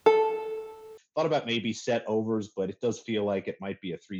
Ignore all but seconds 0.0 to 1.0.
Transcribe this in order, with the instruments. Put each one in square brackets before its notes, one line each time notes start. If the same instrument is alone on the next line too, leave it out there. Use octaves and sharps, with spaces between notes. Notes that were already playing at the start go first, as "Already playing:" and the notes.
[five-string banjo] A4